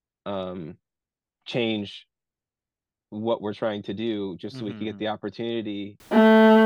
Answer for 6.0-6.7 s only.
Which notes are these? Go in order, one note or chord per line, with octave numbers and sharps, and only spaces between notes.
A3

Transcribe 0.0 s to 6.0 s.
um, change what we're trying to do just so mm-hmm. we can get mm-hmm. the opportunity?